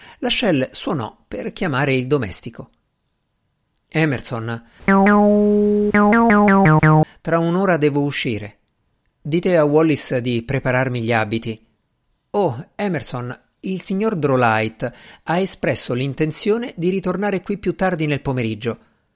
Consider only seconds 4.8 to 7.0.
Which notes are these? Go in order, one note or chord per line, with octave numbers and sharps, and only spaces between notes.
G3
G#3
G#3
A#3
G#3
G3
D#3
D#3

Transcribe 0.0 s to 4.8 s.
la Shell suonò per chiamare il domestico. Emerson,